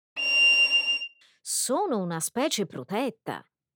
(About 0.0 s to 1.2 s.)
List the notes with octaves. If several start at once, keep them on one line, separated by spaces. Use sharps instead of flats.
F7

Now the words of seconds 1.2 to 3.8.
sono una specie protetta.